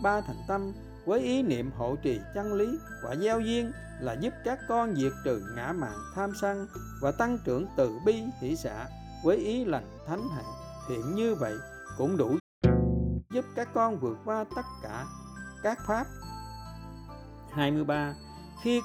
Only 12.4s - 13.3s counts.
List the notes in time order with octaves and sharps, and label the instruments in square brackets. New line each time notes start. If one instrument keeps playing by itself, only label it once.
[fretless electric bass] D2 B2 F3